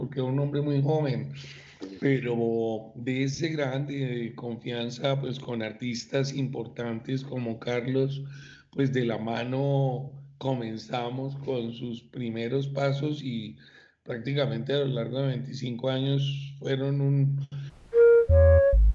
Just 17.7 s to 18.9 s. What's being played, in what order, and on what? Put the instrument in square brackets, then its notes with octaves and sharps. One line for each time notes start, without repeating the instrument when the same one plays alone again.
[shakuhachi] A#4
[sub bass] E2 [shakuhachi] C#5
[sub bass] G#1